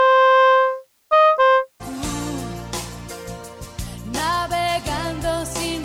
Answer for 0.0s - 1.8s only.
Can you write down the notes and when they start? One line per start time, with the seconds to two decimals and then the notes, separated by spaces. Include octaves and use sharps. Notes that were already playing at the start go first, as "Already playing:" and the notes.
Already playing: C5
1.12 D#5
1.39 C5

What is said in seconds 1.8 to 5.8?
tú navegando sin